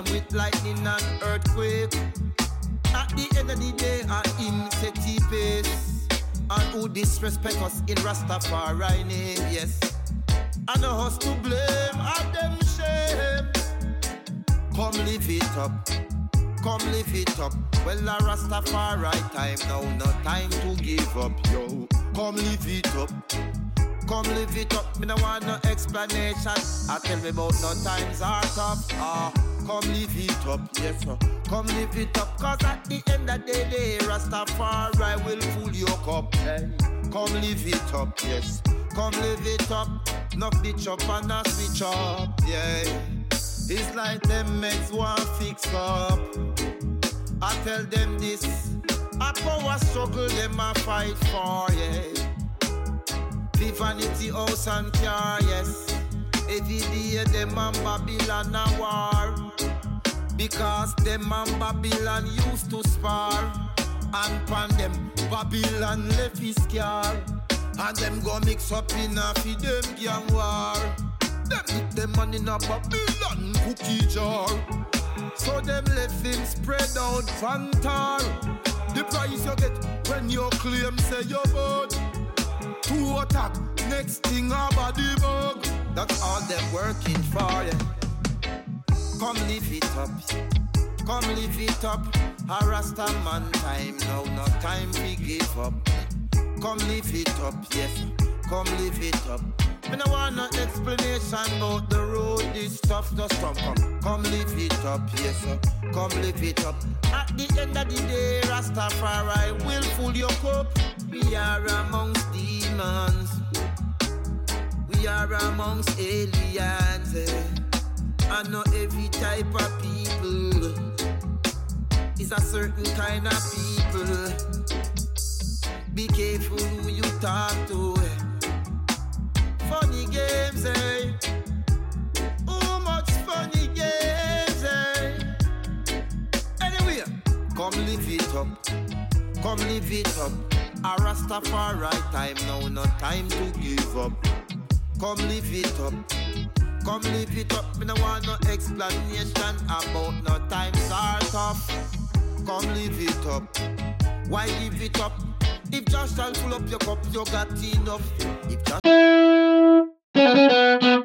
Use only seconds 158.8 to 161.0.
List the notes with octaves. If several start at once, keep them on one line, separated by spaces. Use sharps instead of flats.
E4
C#4
B3
C#4
B3
B3